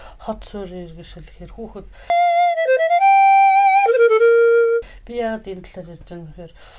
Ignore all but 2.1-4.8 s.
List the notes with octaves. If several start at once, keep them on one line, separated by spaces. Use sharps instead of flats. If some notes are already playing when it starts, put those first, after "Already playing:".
Already playing: F5
E5
C5
E5
F5
G5
A#4
C5
A#4
A4
A#4